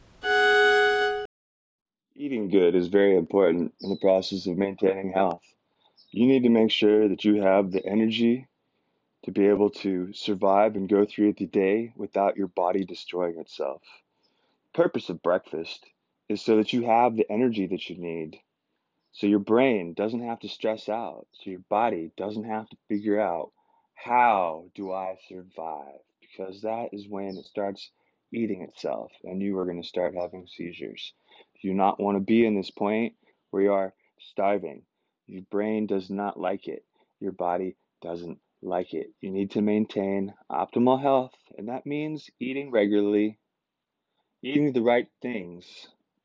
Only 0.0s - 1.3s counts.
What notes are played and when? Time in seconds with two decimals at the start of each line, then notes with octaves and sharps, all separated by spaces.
0.25 G#4 F#5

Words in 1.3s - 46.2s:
Eating good is very important in the process of maintaining health. You need to make sure that you have the energy to be able to survive and go through the day without your body destroying itself. The purpose of breakfast is so that you have the energy that you need. So your brain doesn't have to stress out. So your body doesn't have to figure out how do I survive? Because that is when it starts eating itself and you are going to start having seizures. You do not want to be in this point where you are starving? Your brain does not like it. Your body doesn't like it. You need to maintain optimal health, and that means eating regularly, eating the right things,